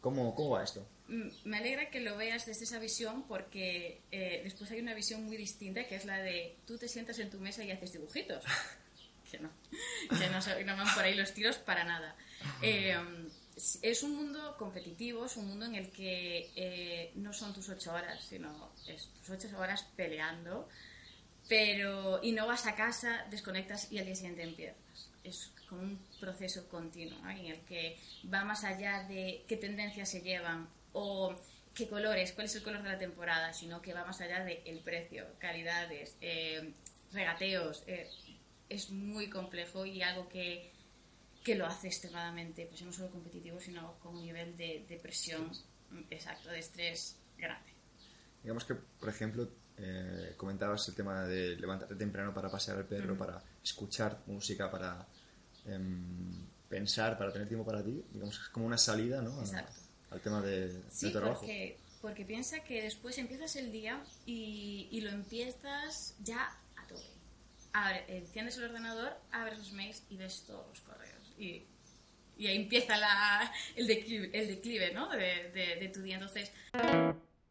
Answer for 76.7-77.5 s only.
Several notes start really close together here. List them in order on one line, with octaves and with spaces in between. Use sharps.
B3 A#3 E4 C#4 E3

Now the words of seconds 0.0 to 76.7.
¿Cómo, ¿Cómo, va esto? Me alegra que lo veas desde esa visión porque eh, después hay una visión muy distinta que es la de tú te sientas en tu mesa y haces dibujitos. que no, que no, no van por ahí los tiros para nada. Eh, es un mundo competitivo, es un mundo en el que eh, no son tus ocho horas, sino es tus ocho horas peleando, pero y no vas a casa, desconectas y al día siguiente empiezas. Es como un proceso continuo ¿no? en el que va más allá de qué tendencias se llevan o qué colores, cuál es el color de la temporada, sino que va más allá del el precio, calidades, eh, regateos. Eh, es muy complejo y algo que que lo hace extremadamente, pues no solo competitivo, sino con un nivel de, de presión exacto, de estrés grande. Digamos que, por ejemplo, eh, comentabas el tema de levantarte temprano para pasear al perro, mm. para escuchar música, para eh, pensar, para tener tiempo para ti, digamos que es como una salida, ¿no? A- al tema de, de Sí, tu trabajo. porque, porque piensa que después empiezas el día y, y lo empiezas ya a tope. Abre, enciendes el ordenador, abres los mails y ves todos los correos. Y, y ahí empieza la, el, declive, el declive ¿no? de, de- de tu día. Entonces,